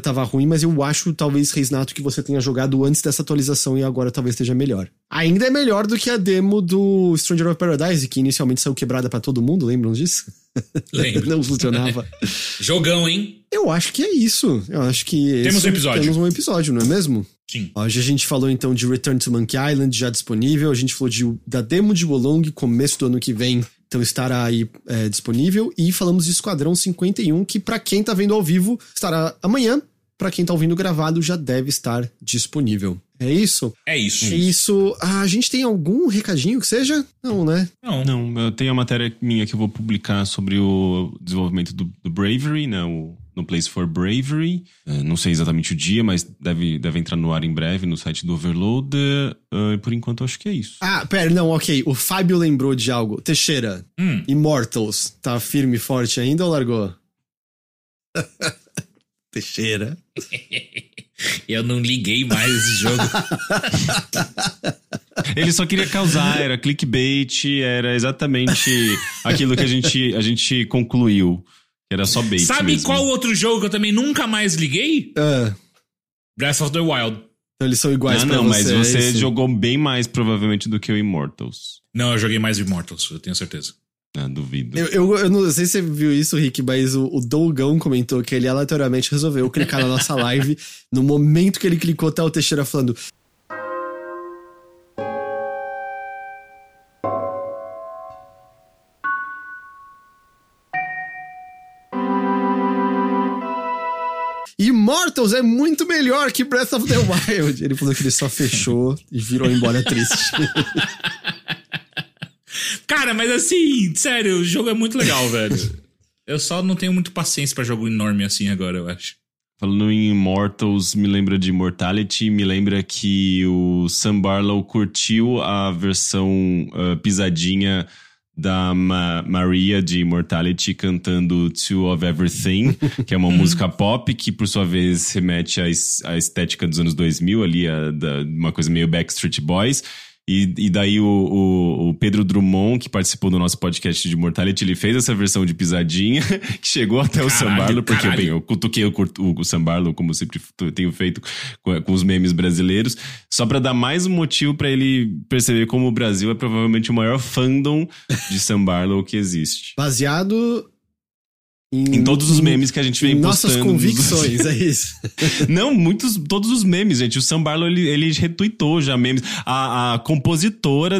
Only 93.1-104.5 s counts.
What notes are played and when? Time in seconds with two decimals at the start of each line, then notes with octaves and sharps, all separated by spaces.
93.50 D#4 F4 C5 G#5
94.98 G#4 C#5 G5
97.04 C#5 E5 F#5 C6
99.04 C#6 F#6
100.73 F#5 A#6 D7
101.93 G3 B3 C4
103.41 B4 E5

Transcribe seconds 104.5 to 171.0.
Immortals é muito melhor que Breath of the Wild. Ele falou que ele só fechou e virou embora triste. Cara, mas assim, sério, o jogo é muito legal, velho. Eu só não tenho muito paciência pra jogo enorme assim agora, eu acho. Falando em Immortals, me lembra de Immortality, me lembra que o Sam Barlow curtiu a versão ah, pisadinha da Ma Maria de Immortality cantando Two of Everything, que é uma música pop que, por sua vez, remete à estética dos anos 2000 ali, a, da, uma coisa meio Backstreet Boys. E, e daí o, o- o Pedro Drummond, que participou do nosso podcast de Mortality, ele fez essa versão de pisadinha, que chegou até o Sam Caralho, Barlow, porque caralho. bem, eu cutuquei o, o, o Sam Barlow, como eu sempre tenho feito com, com os memes brasileiros, só pra dar mais um motivo pra ele perceber como o Brasil é provavelmente o maior fandom de Sam Barlow que existe. Baseado Em todos os memes que a gente vem em nossas postando. convicções, é isso. Não, muitos, todos os memes, gente. O Sam Barlow, ele, ele retweetou já memes. A, a compositora